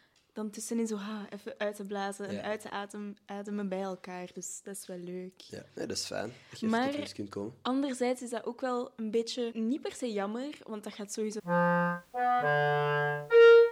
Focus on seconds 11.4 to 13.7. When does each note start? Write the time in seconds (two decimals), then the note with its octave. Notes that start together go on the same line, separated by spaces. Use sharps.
11.45 F3
12.14 B3
12.41 D3
13.30 A#4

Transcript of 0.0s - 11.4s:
dan tussenin zo ha, even uit te blazen Ja. en uit te adem, ademen bij elkaar. Dus dat is wel leuk. Ja, nee, dat is fijn. Dat je Maar- even tot kunt komen. Anderzijds is dat ook wel een beetje, niet per se jammer, want dat gaat sowieso